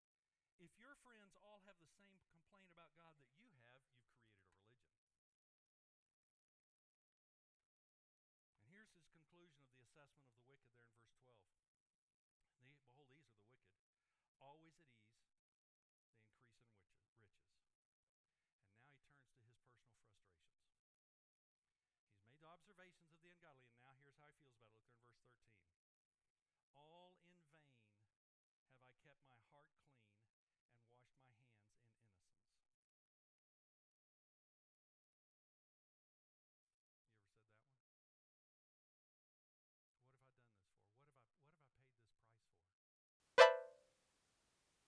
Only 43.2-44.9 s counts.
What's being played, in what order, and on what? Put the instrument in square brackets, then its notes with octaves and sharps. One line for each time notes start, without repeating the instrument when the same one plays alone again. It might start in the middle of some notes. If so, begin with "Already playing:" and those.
[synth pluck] B4 C5 D5 E5 A5 B5